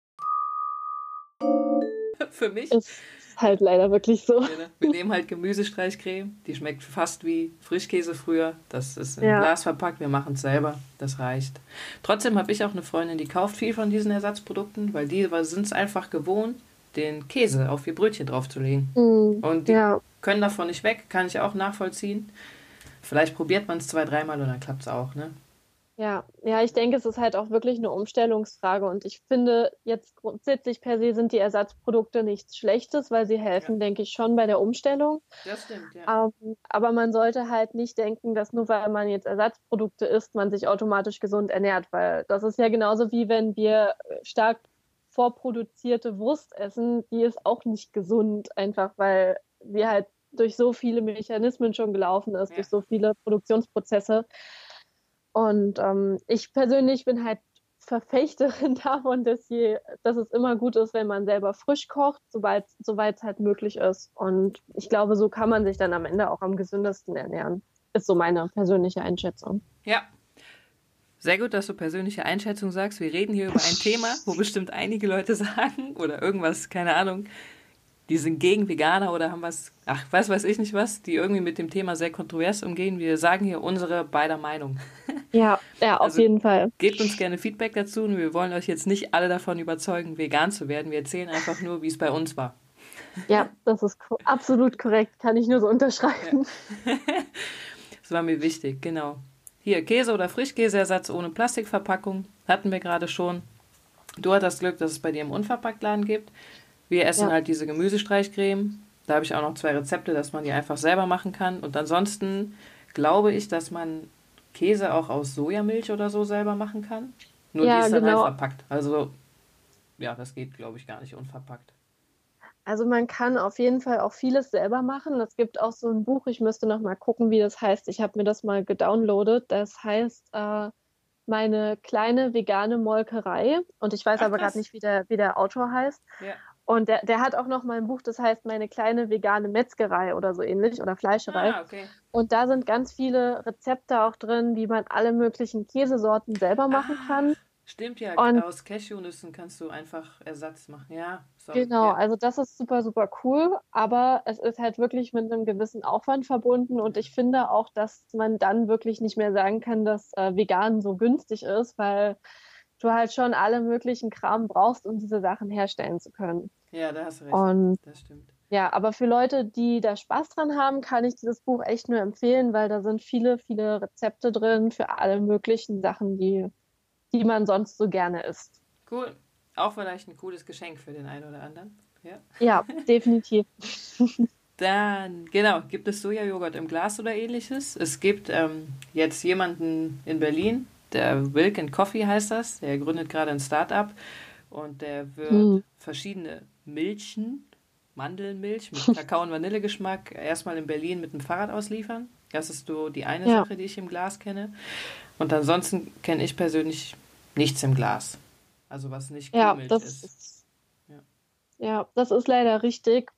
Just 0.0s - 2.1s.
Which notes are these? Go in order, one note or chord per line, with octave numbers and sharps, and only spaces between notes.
D6 D#6
A#3 D4 D#4 C5 C#5 F5
A4